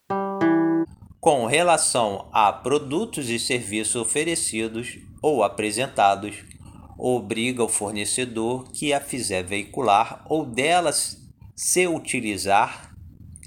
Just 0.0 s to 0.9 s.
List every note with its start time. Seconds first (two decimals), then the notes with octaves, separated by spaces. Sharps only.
0.10 G3
0.41 E3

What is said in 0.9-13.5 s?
com relação a produtos e serviços oferecidos ou apresentados, obriga o fornecedor que a fizer veicular ou delas se utilizar